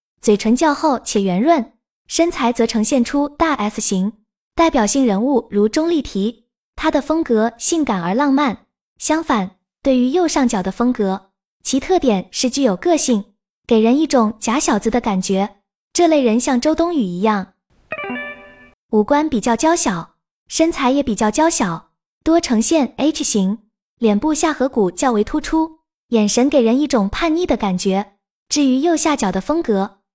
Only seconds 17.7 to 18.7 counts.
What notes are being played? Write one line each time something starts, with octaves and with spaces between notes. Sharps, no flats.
D#5
D5
G4
B3
D5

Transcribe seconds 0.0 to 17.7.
嘴唇较厚且圆润，身材则呈现出大 S 型。代表性人物如钟丽缇，她的风格性感而浪漫。相反，对于右上角的风格，其特点是具有个性，给人一种假小子的感觉。这类人像周冬雨一样，